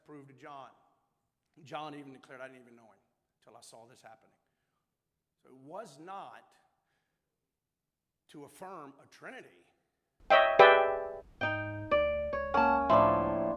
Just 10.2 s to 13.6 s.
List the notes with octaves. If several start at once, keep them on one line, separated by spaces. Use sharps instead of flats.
C#5 D#5 E5 G5
G4 G#4 B4 D5 E5 G5
G#2 D#4 G5
D2 D5
C#2 C#5
A#3 C#4 F#5 A5
A2 F3 D4 E4 C6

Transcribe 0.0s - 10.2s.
proved to John. John even declared, I didn't even know him until I saw this happening. So it was not to affirm a Trinity,